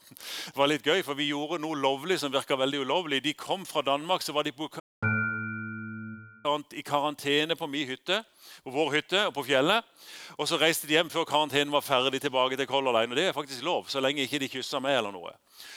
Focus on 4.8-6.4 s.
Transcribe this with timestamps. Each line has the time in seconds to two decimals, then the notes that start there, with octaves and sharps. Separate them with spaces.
5.03 A2 F6 F#6 D7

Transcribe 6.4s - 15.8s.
i karantene på min hytte, på vår hytte og på fjellet. Og Så reiste de hjem før karantenen var ferdig tilbake til Color Line. Og det er faktisk lov, så lenge ikke de kyssa meg eller noe.